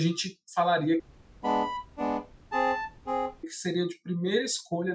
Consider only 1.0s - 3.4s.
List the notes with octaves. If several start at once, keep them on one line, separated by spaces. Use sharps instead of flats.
G#3 B3 D4 B5
G#3 B3 D4
C4 G#4 A5
C4 G#4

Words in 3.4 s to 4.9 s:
que seria de primeira escolha